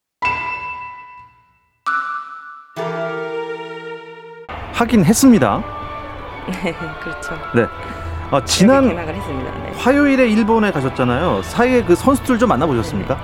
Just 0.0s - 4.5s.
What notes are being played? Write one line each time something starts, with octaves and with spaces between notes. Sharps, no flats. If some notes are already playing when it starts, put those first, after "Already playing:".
B5 E7
D6 E6 F#6
E3 G4 A4 A#4